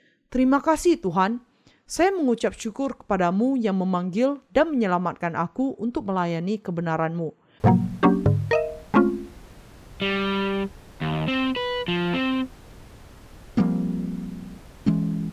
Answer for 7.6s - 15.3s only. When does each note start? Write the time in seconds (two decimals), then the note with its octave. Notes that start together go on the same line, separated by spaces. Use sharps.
7.64 A2 C3 F3 F#3 A#3
8.03 F#3 A#3 C#4 D4 G4
8.26 G#2 D3
8.51 A#4 D#5 E5
8.94 G#3 A3 C4 C#4 F4
10.02 G3
11.01 D#2
11.28 C4
11.56 B4
11.88 F3
12.14 C4
13.57 F3 G3 A#3 C4
14.86 E3 G#3 C#4